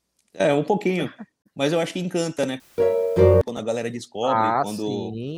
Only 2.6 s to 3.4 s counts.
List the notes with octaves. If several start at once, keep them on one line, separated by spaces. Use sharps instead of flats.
A#4 C#5 E5
F#2 F3 F#4 A#4 C5 D5